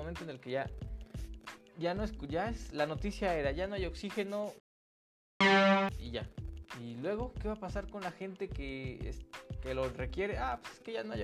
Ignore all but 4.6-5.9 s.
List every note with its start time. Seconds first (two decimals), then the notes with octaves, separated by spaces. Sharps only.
5.40 G3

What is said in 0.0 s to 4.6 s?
momento en el que ya ya no es, ya es, la noticia era, ya no hay oxígeno